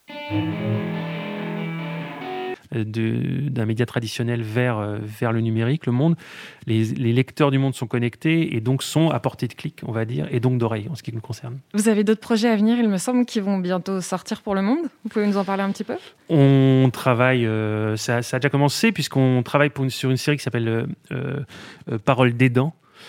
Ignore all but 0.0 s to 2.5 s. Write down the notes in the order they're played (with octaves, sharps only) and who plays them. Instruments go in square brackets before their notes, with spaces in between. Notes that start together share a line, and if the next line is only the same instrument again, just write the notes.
[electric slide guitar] D4
[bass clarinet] G#2 [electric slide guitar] E3
[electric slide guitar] G#3
[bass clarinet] A2
[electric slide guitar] E3
D4
G#3
E3
E3
D4
C#3
F#4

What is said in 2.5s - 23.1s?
euh, d'un média traditionnel vers, euh, vers le numérique, le monde. Les, les, lecteurs du monde sont connectés et donc sont à portée de clic, on va dire, et donc d'oreille en ce qui nous concerne. Vous avez d'autres projets à venir, il me semble, qui vont bientôt sortir pour le monde. Vous pouvez nous en parler un petit peu? On travaille, ça, ça, a déjà commencé, puisqu'on travaille pour une, sur une série qui s'appelle Parole des dents